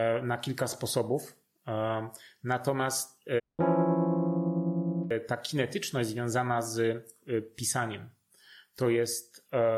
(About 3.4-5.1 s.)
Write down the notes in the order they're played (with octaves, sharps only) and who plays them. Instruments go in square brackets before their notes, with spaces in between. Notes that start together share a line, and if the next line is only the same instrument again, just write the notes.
[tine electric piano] E3 F3 C#4 E4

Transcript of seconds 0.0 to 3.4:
na kilka sposobów, natomiast